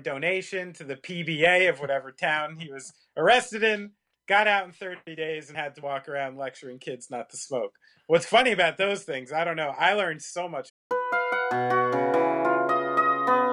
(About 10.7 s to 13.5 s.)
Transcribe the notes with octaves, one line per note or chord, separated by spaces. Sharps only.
B4
F5
F#5
B2
F#4
C#3
E3
F4
D#5
D#5
B3